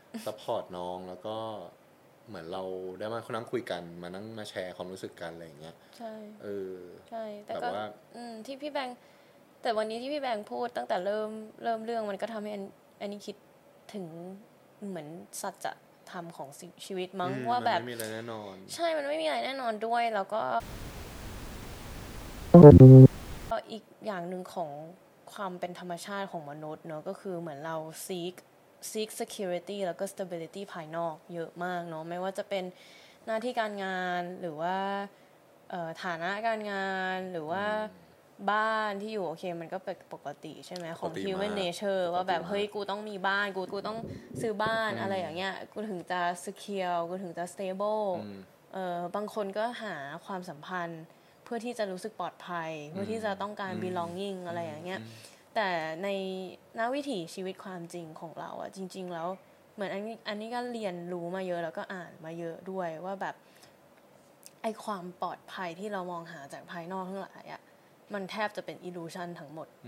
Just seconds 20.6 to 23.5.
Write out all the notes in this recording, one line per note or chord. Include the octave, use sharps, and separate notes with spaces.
F3
D3
F2
C3